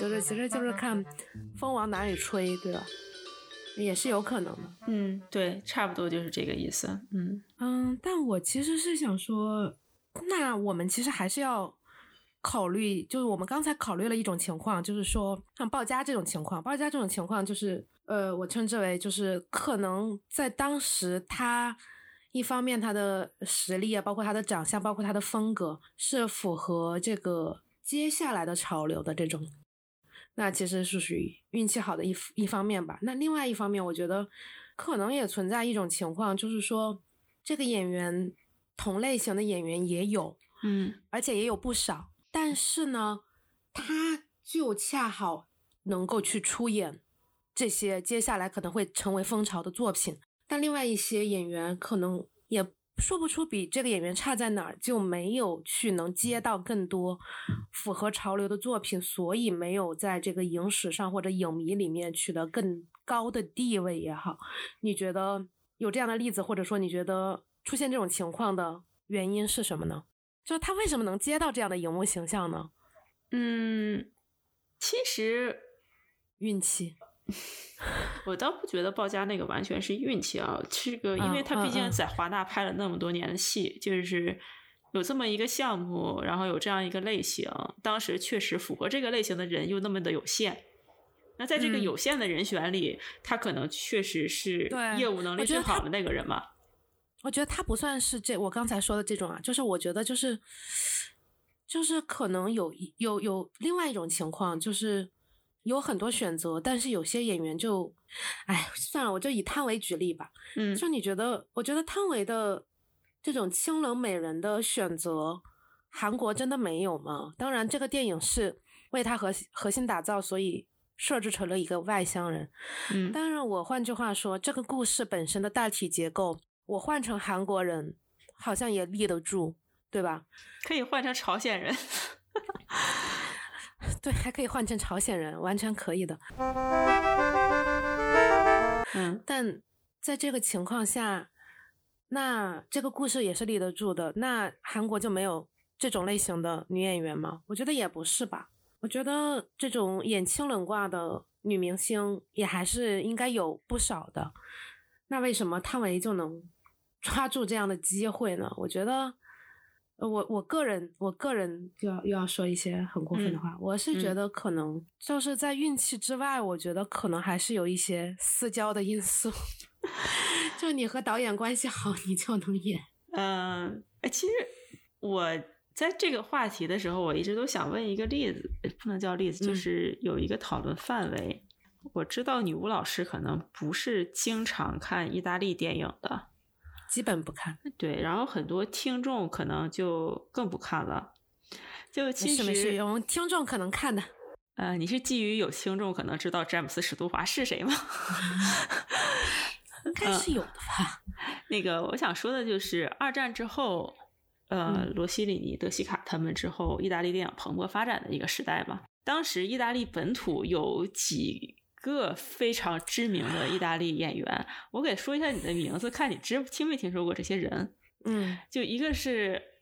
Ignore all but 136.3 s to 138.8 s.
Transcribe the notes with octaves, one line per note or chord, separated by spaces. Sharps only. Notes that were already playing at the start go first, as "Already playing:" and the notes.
C4
C4
E4
G4 E5
G4 E5
D4 C5
G4 C5
D4 C5
D4
D4
A4
E4 A#4
G4
E4 A4
A#3